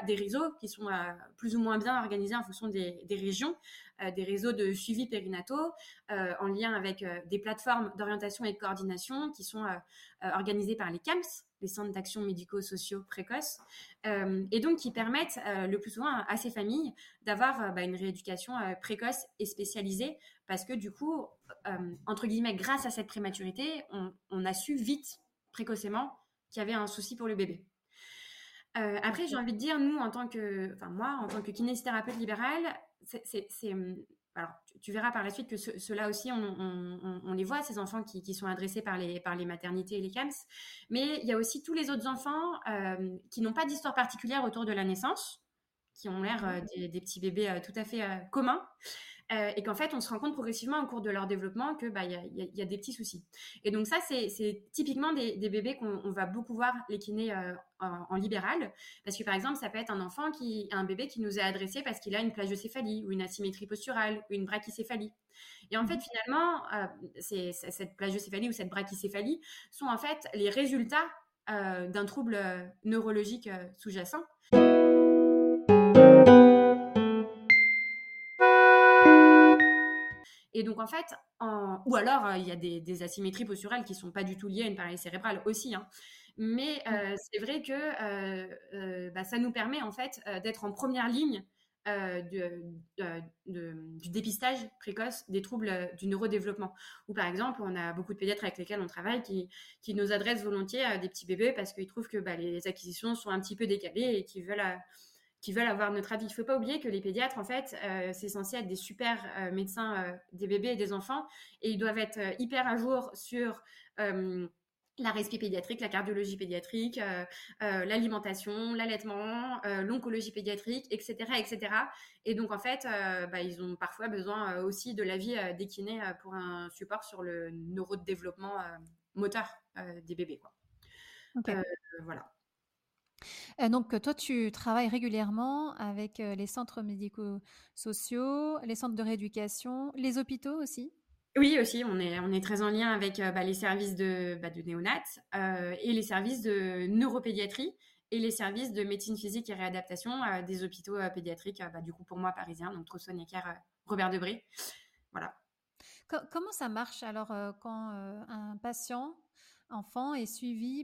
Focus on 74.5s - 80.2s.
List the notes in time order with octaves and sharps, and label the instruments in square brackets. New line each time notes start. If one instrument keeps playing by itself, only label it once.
[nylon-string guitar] B3 E4 F#4 D#5
G3 G#4 C#5
D#3 F#3 C4 D#4
B3 G4 B4 F#5
A3
[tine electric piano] C7
[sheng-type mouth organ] F#4 B4
[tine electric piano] D#4
A#6